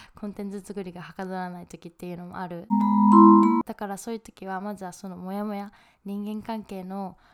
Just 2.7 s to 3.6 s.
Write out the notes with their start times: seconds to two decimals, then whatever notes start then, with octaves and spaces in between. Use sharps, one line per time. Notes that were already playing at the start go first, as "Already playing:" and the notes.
Already playing: G#3 B3 A#5
2.80 G#3 B5
3.12 E4 C6
3.43 A#3 B5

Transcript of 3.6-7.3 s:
だからそういう時はまずはそのモヤモヤ人間関係の